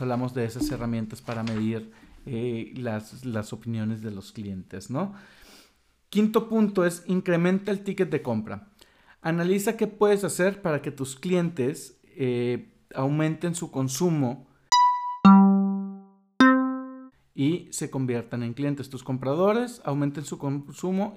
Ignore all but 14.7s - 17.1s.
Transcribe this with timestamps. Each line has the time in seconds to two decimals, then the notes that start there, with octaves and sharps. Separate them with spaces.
14.72 B5
15.25 G3
16.40 C4